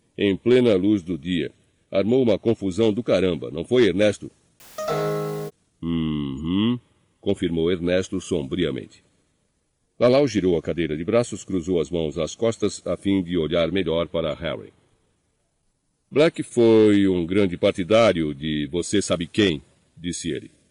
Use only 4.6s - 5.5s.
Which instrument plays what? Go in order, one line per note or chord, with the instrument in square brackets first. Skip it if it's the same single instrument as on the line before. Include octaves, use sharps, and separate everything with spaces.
[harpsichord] D#5
G#2 D#3 E5